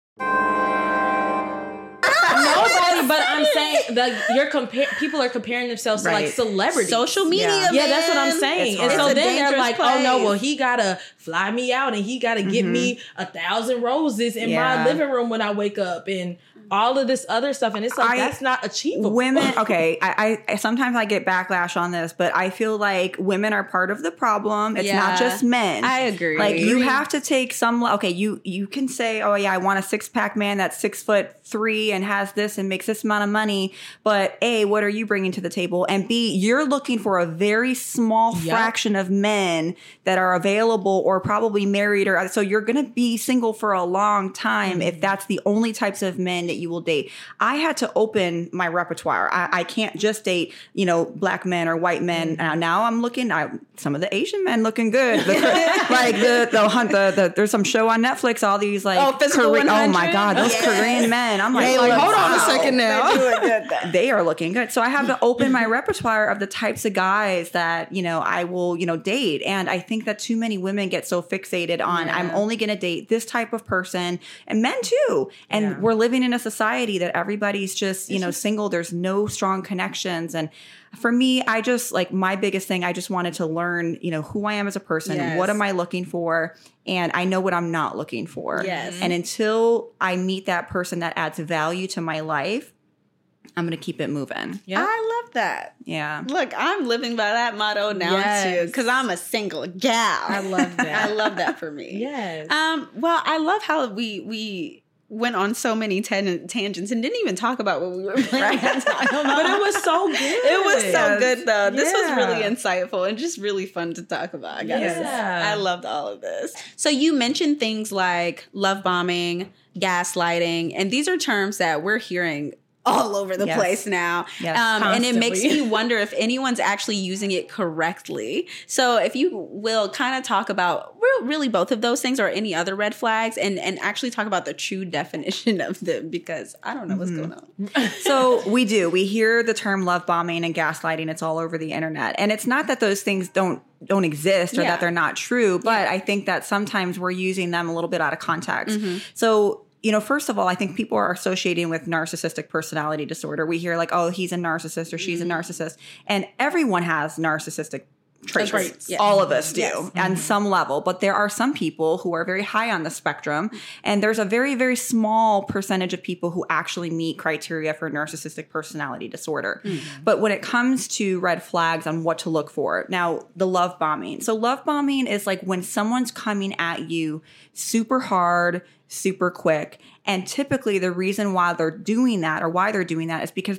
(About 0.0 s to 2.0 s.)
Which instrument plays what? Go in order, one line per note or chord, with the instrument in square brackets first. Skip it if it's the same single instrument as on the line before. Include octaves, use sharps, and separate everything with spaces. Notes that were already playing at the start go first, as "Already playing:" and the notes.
[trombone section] D2 G#2 G3 [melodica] C5 G5